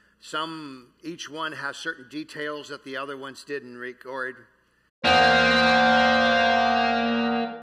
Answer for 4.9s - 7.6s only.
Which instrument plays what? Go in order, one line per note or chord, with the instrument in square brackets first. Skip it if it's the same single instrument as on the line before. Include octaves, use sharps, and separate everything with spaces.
[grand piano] E2 [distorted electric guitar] A#3 [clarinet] C5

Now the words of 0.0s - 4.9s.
some, each one has certain details that the other ones didn't record.